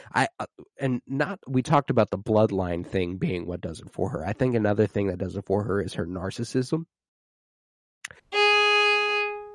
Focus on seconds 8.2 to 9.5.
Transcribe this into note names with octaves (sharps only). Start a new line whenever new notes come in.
G#4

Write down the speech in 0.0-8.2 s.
I uh, and not we talked about the bloodline thing being what does it for her. I think another thing that does it for her is her narcissism. I